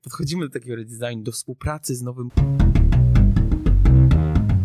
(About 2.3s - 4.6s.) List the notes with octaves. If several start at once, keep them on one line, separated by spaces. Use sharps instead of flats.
C#3
E1
D1
B1
G1
D1
D#4
F#1
C2
D#2
G#2
F#2